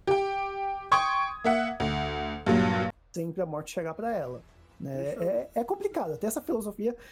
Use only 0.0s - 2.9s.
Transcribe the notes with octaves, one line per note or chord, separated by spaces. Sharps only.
G4 G5
G5 C6 C#6 D#6 G#6
A#3 E5 F#5
D2
G2 A#2 F#3